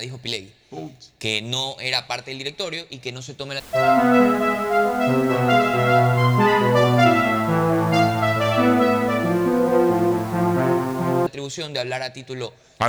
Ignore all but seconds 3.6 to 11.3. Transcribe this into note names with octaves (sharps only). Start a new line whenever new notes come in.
C3 E5
F5
B3
E5
G#3
G#3 E5
G#3
F5
B3
E5
C3
B2 E5
G#3 F5
E5
B2 E5
F5
B2
B2 C6
G#3 A5
B5
B2
D5
B2
F5
A2 E5
A2
E3
A2
A2 F5
A2
E5
A2 D5
E5
B3
A2 E5
A2
D5
F3
B3
F3
A2
A2
F3
C3
C3
F3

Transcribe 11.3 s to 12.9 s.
atribución de hablar a título a